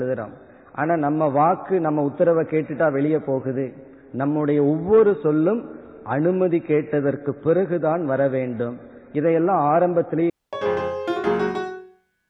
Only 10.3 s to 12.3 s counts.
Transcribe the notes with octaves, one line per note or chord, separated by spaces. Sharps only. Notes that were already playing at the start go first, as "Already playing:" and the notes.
C#5
F2 C#3 G#3 G#4 C5
G#4 C5
F4
F#4
C#2 C#3 F#3 A#3 F4 G#4
F#4
F#4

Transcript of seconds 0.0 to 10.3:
எழுதுறோம். ஆனா நம்ம வாக்கு நம்ம உத்தரவை கேட்டுட்டா வெளியே போகுது. நம்முடைய ஒவ்வொரு சொல்லும் அனுமதி கேட்டதற்கு பிறகுதான் வர வேண்டும். இதையெல்லாம் ஆரம்பத்திலேயே